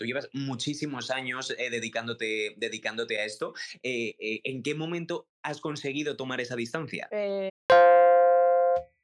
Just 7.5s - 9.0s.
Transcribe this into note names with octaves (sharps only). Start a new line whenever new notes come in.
C5 F5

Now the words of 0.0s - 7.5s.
Tú llevas muchísimos años eh, dedicándote, dedicándote a esto. ¿En qué momento has conseguido tomar esa distancia?